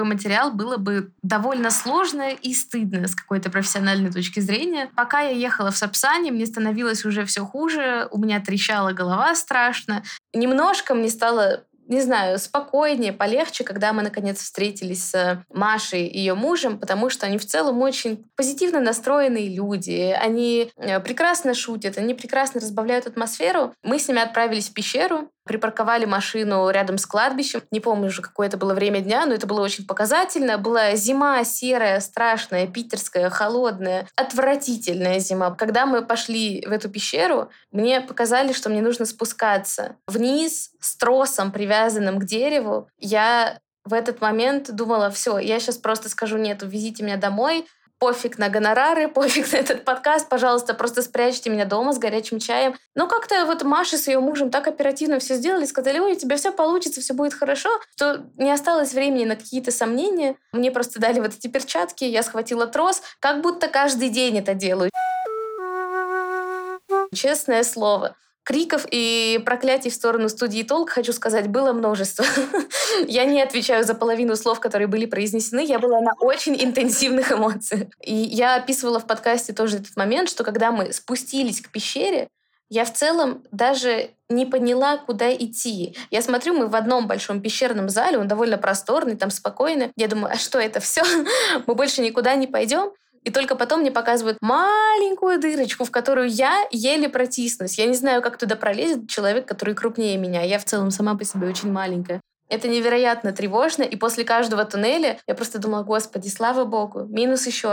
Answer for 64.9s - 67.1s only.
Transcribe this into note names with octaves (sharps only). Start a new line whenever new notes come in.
F#5
A4
F#4
G4